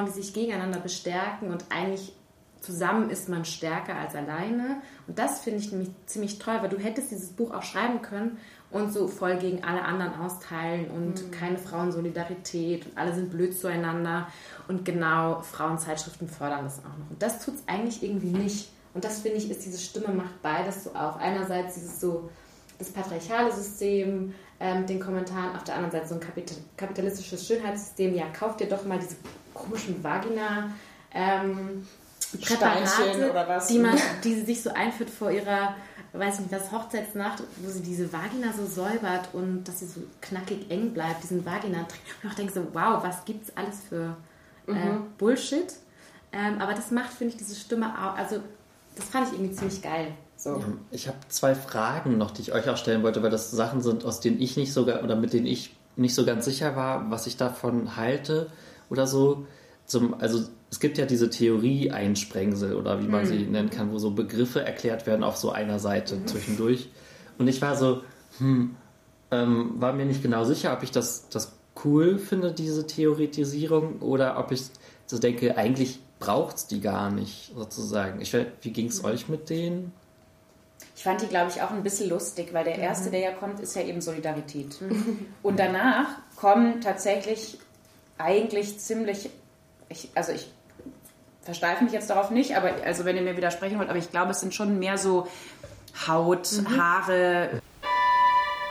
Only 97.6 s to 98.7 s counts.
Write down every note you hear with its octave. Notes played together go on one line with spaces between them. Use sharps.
D5 B5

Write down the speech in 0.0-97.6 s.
die sich gegeneinander bestärken und eigentlich zusammen ist man stärker als alleine. Und das finde ich nämlich ziemlich toll, weil du hättest dieses Buch auch schreiben können und so voll gegen alle anderen austeilen und mhm. keine Frauensolidarität und alle sind blöd zueinander. Und genau, Frauenzeitschriften fördern das auch noch. Und das tut es eigentlich irgendwie nicht. Und das finde ich, ist diese Stimme macht beides so auf. Einerseits dieses so das patriarchale System äh, mit den Kommentaren, auf der anderen Seite so ein Kapital kapitalistisches Schönheitssystem. Ja, kauft dir doch mal diese komischen Vagina. Ähm, Präparate, oder was? Die, man, die sie sich so einführt vor ihrer, weiß nicht was, Hochzeitsnacht, wo sie diese Vagina so säubert und dass sie so knackig eng bleibt, diesen Vagina Und ich denke so, wow, was gibt's alles für äh, mhm. Bullshit. Ähm, aber das macht, finde ich, diese Stimme auch, also das fand ich irgendwie ziemlich geil. So. Ich habe zwei Fragen noch, die ich euch auch stellen wollte, weil das Sachen sind, aus denen ich nicht sogar oder mit denen ich nicht so ganz sicher war, was ich davon halte oder so. Zum, also es gibt ja diese Theorie-Einsprengsel oder wie man mhm. sie nennen kann, wo so Begriffe erklärt werden auf so einer Seite mhm. zwischendurch. Und ich war so, hm, ähm, war mir nicht genau sicher, ob ich das, das cool finde, diese Theoretisierung, oder ob ich so denke, eigentlich braucht es die gar nicht, sozusagen. Ich, wie ging es mhm. euch mit denen? Ich fand die, glaube ich, auch ein bisschen lustig, weil der erste, mhm. der ja kommt, ist ja eben Solidarität. Mhm. Und danach kommen tatsächlich eigentlich ziemlich, ich, also ich versteife mich jetzt darauf nicht, aber also wenn ihr mir widersprechen wollt, aber ich glaube, es sind schon mehr so Haut, mhm. Haare,